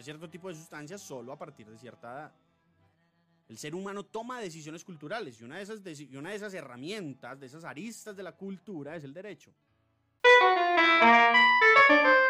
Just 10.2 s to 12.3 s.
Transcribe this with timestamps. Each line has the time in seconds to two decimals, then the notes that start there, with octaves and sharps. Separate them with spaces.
10.24 B4
10.40 F#4
10.56 F4
10.77 E4
11.01 A#3
11.34 B5
11.61 A4
11.76 C#5
11.89 D4
12.04 C5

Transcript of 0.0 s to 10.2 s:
cierto tipo de sustancias solo a partir de cierta edad. El ser humano toma decisiones culturales y una de esas, una de esas herramientas, de esas aristas de la cultura es el derecho.